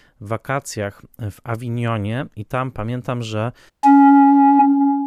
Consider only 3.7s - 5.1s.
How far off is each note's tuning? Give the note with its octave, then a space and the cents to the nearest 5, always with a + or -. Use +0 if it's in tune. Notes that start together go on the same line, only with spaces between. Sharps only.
C#4 +10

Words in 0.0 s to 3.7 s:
wakacjach w Awinionie i tam pamiętam, że